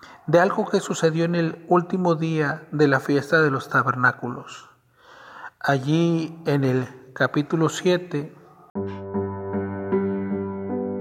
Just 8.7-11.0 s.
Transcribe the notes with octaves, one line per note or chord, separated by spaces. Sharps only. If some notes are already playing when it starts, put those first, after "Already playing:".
G2
G2
G2
G3
G2
B3